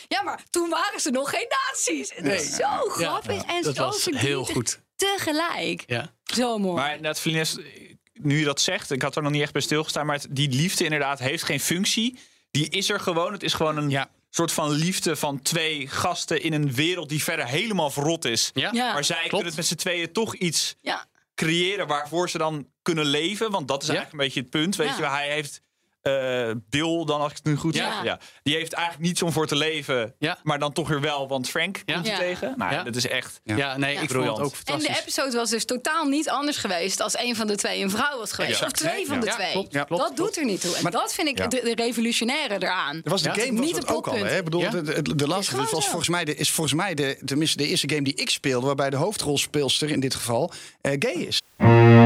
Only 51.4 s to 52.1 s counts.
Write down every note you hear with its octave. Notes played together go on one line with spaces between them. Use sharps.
A#2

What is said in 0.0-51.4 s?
Ja, maar toen waren ze nog geen nazi's. Het is zo grappig en dat zo heel goed. Tegelijk. Ja. Zo mooi. Maar net Felines, nu je dat zegt, ik had er nog niet echt bij stilgestaan, maar het- die liefde inderdaad heeft geen functie. die is er gewoon. Het is gewoon een Ja. soort van liefde van twee gasten in een wereld die verder helemaal verrot is. Ja, Ja. Maar zij klopt. kunnen het met z'n tweeën toch iets Ja. creëren waarvoor ze dan kunnen leven. Want dat is Ja. eigenlijk een beetje het punt. Weet Ja. je, hij heeft eh, Bill dan, als ik het nu goed Ja. zeg. Ja. Die heeft eigenlijk niets om voor te leven. Ja. Maar dan toch weer wel, want Frank Ja. komt er Ja. tegen. Nou, Ja. dat is echt... Ja, nee, ik vond het ook En fantastisch. de episode was dus totaal niet anders geweest als een van de twee een vrouw was geweest. Of twee van ja. de Ja, twee. klopt, ja, klopt, dat doet er niet toe. En Maar- dat vind ik Ja. de, de revolutionaire eraan. Dat was de Ja. game was Niet de ook al. Hè? bedoel, Ja. de, de, Us was zo. volgens mij, de, is volgens mij de, tenminste de eerste game die ik speelde, waarbij de hoofdrolspeelster in dit geval eh, gay is.